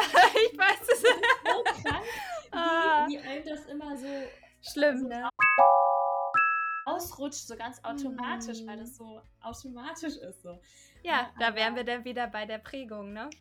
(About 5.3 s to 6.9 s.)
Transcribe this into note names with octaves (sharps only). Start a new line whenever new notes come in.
C6 D#6 G#6 C#7 E7
C#5 F5 G5 G#5 B5 D6
E6 G#6 E7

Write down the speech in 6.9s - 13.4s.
Ausrutscht, so ganz automatisch, mm. weil das so automatisch ist. So. Ja, ja da wären wir dann wieder bei der Prägung, ne?